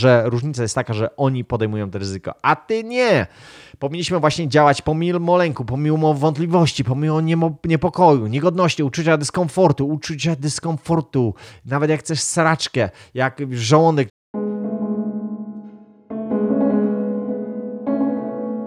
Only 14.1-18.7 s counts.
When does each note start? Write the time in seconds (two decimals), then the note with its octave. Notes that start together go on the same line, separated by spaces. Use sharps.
14.34 G#3 B3
14.64 A3
14.82 G#3
14.93 A3
16.10 A3
16.30 G#3 B3
16.50 A3 C#4
16.60 C#4
16.70 G#3 B3
17.22 A3
17.28 G#3 B3
17.87 A3 C#4
18.00 C#4
18.08 B3
18.17 A3